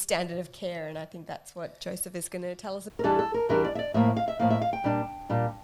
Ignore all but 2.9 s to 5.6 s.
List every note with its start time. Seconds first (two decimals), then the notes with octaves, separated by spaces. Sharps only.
2.99 A#4
3.04 E2 E3 G3 D4 A4
3.19 A4
3.34 A#4
3.49 E2 E3 G3 D4 A#4
3.64 D5
3.75 E5
3.79 D5
3.94 A2 F3 A#3 E5
4.17 F5
4.28 E5
4.39 A2 F3 A#3 F5
4.50 E5
4.62 F5
4.73 G5
4.84 A#2 G3 D4
5.29 A#2 G3 D4